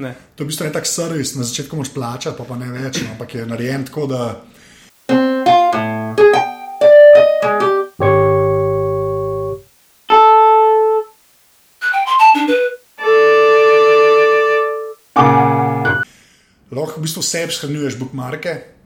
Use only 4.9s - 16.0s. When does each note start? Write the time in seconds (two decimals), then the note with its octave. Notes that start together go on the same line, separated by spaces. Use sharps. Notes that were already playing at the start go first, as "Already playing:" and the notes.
5.09 C4
5.46 F4
5.73 A2
6.18 G#4
6.33 G5
6.81 D5
7.15 D#5
7.42 G#3
7.60 G4
7.99 G#1 G4 C#5 C#6
10.10 A4
11.82 F#6
11.93 G5
12.06 C6
12.19 A5
12.34 D4
12.48 B4
13.01 A4 D5
15.16 A#2 C#3 F#5 G#5 D6
15.85 F#6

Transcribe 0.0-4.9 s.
Ne. To je v bistvu en tak servis, na začetku moš plačati, pa, pa ne več, no, ampak je narejen tako, da